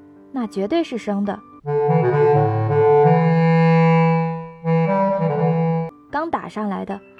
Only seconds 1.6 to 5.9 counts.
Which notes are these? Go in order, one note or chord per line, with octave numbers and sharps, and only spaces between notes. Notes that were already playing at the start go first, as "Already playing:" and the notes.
D3
E3
B2
D3
A2
D3
E3
E3
G3
G3
E3
D3
E3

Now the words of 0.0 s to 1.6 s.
那绝对是生的，